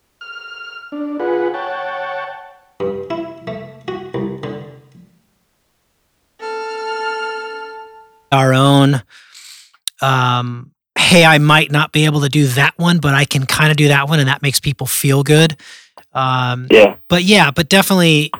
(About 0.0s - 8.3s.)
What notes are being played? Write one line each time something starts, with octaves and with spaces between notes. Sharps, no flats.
F6
D4
F4 G#4 B4 F#5
C#5 F#5 G5 A5
G2
E4
A3
F#4
C2
D3
A4 F6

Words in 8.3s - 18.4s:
our own, um, hey, I might not be able to do that one, but I can kind of do that one. And that makes people feel good. Um, yeah. But yeah, but definitely